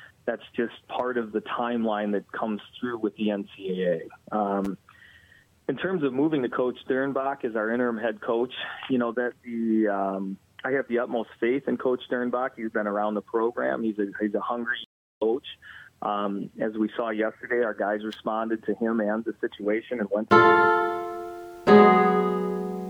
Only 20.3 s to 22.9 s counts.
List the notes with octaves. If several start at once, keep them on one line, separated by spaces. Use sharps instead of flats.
F4 A4
F#3 G#3 B3 G#4